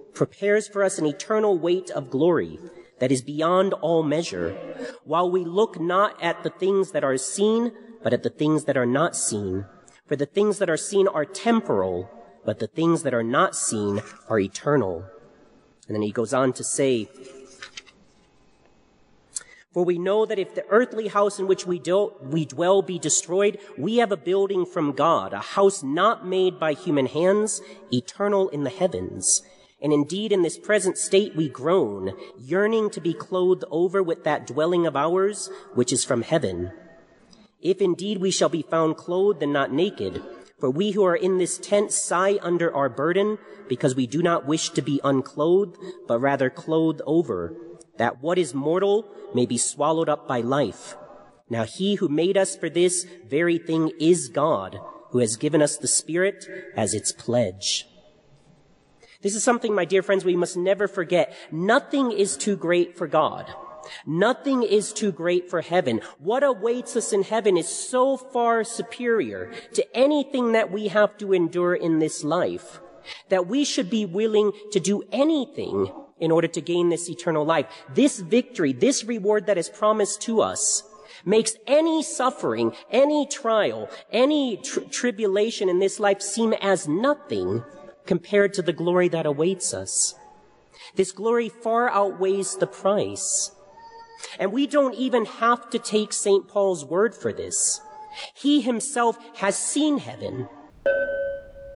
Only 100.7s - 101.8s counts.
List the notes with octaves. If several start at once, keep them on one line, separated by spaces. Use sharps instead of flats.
C#5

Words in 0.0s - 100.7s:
prepares for us an eternal weight of glory that is beyond all measure, while we look not at the things that are seen, but at the things that are not seen. For the things that are seen are temporal, but the things that are not seen are eternal. And then he goes on to say, For we know that if the earthly house in which we, do, we dwell be destroyed, we have a building from God, a house not made by human hands, eternal in the heavens. And indeed, in this present state we groan, yearning to be clothed over with that dwelling of ours, which is from heaven. If indeed we shall be found clothed and not naked, for we who are in this tent sigh under our burden, because we do not wish to be unclothed, but rather clothed over that what is mortal may be swallowed up by life. Now he who made us for this very thing is God, who has given us the Spirit as its pledge. This is something, my dear friends, we must never forget. Nothing is too great for God. Nothing is too great for heaven. What awaits us in heaven is so far superior to anything that we have to endure in this life that we should be willing to do anything in order to gain this eternal life. This victory, this reward that is promised to us makes any suffering, any trial, any tr- tribulation in this life seem as nothing compared to the glory that awaits us. This glory far outweighs the price. And we don't even have to take St. Paul's word for this. He himself has seen heaven,